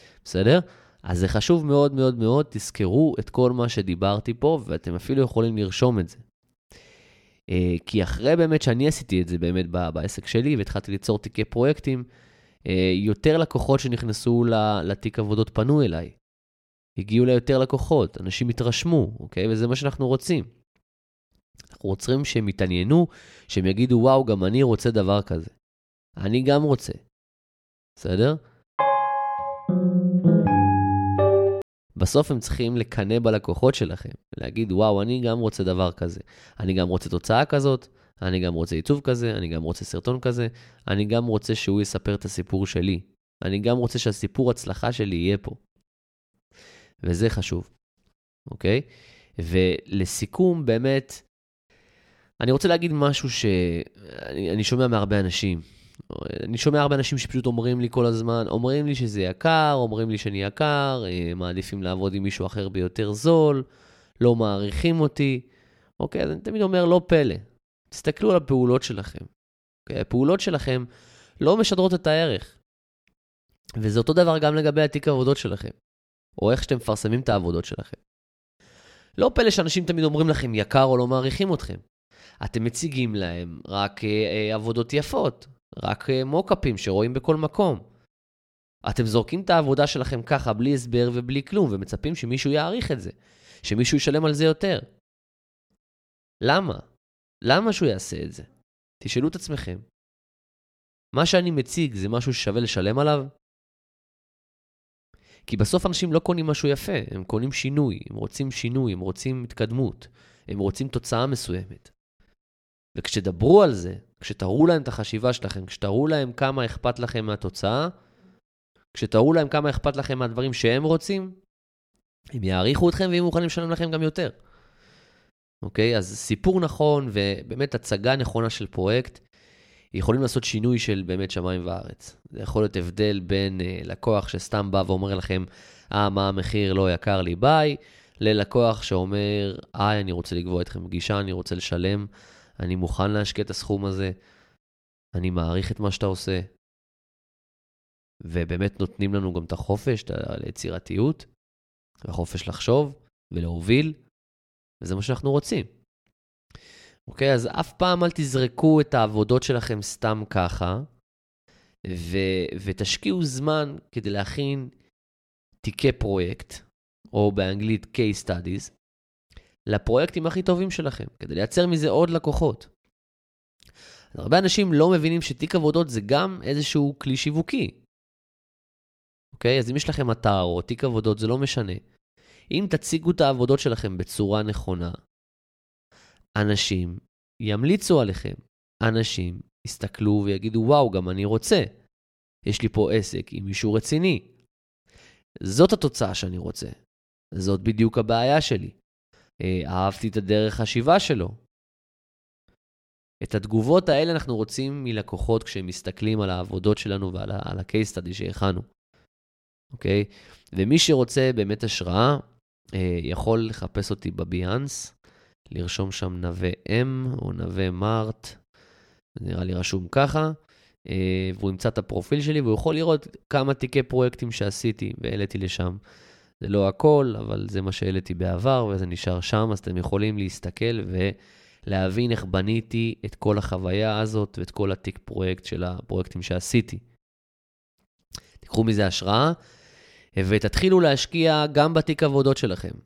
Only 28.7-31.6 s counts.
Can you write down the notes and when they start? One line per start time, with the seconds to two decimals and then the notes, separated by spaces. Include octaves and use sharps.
28.79 C#5 G#5 C6
29.69 F3 F#3
30.24 E3 F3 G#3
30.45 G2 G#5
31.18 G4 D5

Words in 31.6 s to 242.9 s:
בסוף הם צריכים לקנא בלקוחות שלכם, להגיד, וואו, אני גם רוצה דבר כזה. אני גם רוצה תוצאה כזאת, אני גם רוצה עיצוב כזה, אני גם רוצה סרטון כזה, אני גם רוצה שהוא יספר את הסיפור שלי. אני גם רוצה שהסיפור הצלחה שלי יהיה פה. וזה חשוב, אוקיי? ולסיכום, באמת, אני רוצה להגיד משהו שאני שומע מהרבה אנשים. אני שומע הרבה אנשים שפשוט אומרים לי כל הזמן, אומרים לי שזה יקר, אומרים לי שאני יקר, אה, מעדיפים לעבוד עם מישהו אחר ביותר זול, לא מעריכים אותי. אוקיי, אז אני תמיד אומר, לא פלא. תסתכלו על הפעולות שלכם. אוקיי, הפעולות שלכם לא משדרות את הערך. וזה אותו דבר גם לגבי התיק העבודות שלכם, או איך שאתם מפרסמים את העבודות שלכם. לא פלא שאנשים תמיד אומרים לכם יקר או לא מעריכים אתכם. אתם מציגים להם רק אה, אה, עבודות יפות, רק אה, מוקאפים שרואים בכל מקום. אתם זורקים את העבודה שלכם ככה, בלי הסבר ובלי כלום, ומצפים שמישהו יעריך את זה, שמישהו ישלם על זה יותר. למה? למה שהוא יעשה את זה? תשאלו את עצמכם. מה שאני מציג זה משהו ששווה לשלם עליו? כי בסוף אנשים לא קונים משהו יפה, הם קונים שינוי, הם רוצים שינוי, הם רוצים התקדמות, הם רוצים תוצאה מסוימת. וכשתדברו על זה, כשתראו להם את החשיבה שלכם, כשתראו להם כמה אכפת לכם מהתוצאה, כשתראו להם כמה אכפת לכם מהדברים שהם רוצים, הם יעריכו אתכם ויהיו מוכנים לשלם לכם גם יותר. אוקיי? אז סיפור נכון ובאמת הצגה נכונה של פרויקט, יכולים לעשות שינוי של באמת שמיים וארץ. זה יכול להיות הבדל בין uh, לקוח שסתם בא ואומר לכם, אה, מה המחיר לא יקר לי, ביי, ללקוח שאומר, היי, אני רוצה לקבוע אתכם פגישה, אני רוצה לשלם אני מוכן להשקיע את הסכום הזה, אני מעריך את מה שאתה עושה, ובאמת נותנים לנו גם את החופש, את היצירתיות, החופש לחשוב ולהוביל, וזה מה שאנחנו רוצים. אוקיי? אז אף פעם אל תזרקו את העבודות שלכם סתם ככה, ו- ותשקיעו זמן כדי להכין תיקי פרויקט, או באנגלית case studies, לפרויקטים הכי טובים שלכם, כדי לייצר מזה עוד לקוחות. הרבה אנשים לא מבינים שתיק עבודות זה גם איזשהו כלי שיווקי. אוקיי? אז אם יש לכם אתר או תיק עבודות, זה לא משנה. אם תציגו את העבודות שלכם בצורה נכונה, אנשים ימליצו עליכם. אנשים יסתכלו ויגידו, וואו, גם אני רוצה. יש לי פה עסק עם מישהו רציני. זאת התוצאה שאני רוצה. זאת בדיוק הבעיה שלי. אה, אהבתי את הדרך חשיבה שלו. את התגובות האלה אנחנו רוצים מלקוחות כשהם מסתכלים על העבודות שלנו ועל ה-case study שהכנו, אוקיי? ומי שרוצה באמת השראה, אה, יכול לחפש אותי בביאנס, לרשום שם נווה אם או נווה מארט, נראה לי רשום ככה, אה, והוא ימצא את הפרופיל שלי והוא יכול לראות כמה תיקי פרויקטים שעשיתי והעליתי לשם. זה לא הכל, אבל זה מה שהעליתי בעבר וזה נשאר שם, אז אתם יכולים להסתכל ולהבין איך בניתי את כל החוויה הזאת ואת כל התיק פרויקט של הפרויקטים שעשיתי. תיקחו מזה השראה ותתחילו להשקיע גם בתיק עבודות שלכם,